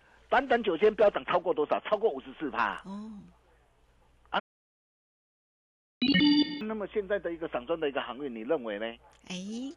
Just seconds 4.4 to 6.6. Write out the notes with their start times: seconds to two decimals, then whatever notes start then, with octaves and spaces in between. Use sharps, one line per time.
6.02 B3
6.08 C#4
6.14 F#3
6.20 D4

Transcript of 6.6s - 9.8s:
那么现在的一个散装的一个航运，你认为呢？哎，